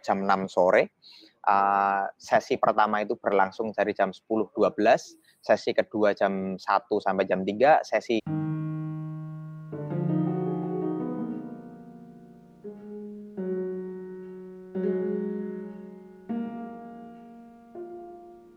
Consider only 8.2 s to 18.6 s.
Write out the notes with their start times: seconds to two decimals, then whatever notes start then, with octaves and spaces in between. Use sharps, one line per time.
8.26 D#3
9.72 D3
9.90 F3
10.09 D#4
10.27 F#4
10.45 G#4
10.63 F#4
10.82 D#4
11.00 B3
11.18 A#3
12.64 G#3
13.37 F#3
14.75 F#3
14.83 G#3
16.29 A#3
17.75 F4